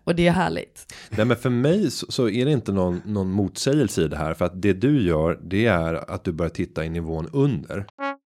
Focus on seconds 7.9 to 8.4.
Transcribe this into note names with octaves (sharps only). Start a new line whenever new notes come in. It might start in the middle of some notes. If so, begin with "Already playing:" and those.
C#4